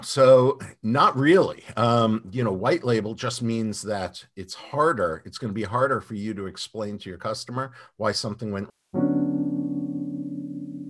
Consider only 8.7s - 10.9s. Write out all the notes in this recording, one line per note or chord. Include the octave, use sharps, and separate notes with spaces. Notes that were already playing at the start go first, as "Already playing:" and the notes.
G2 D3 F#3 B3 C#4 D4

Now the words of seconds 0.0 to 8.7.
So not really. Um, you know, white label just means that it's harder. It's going to be harder for you to explain to your customer why something went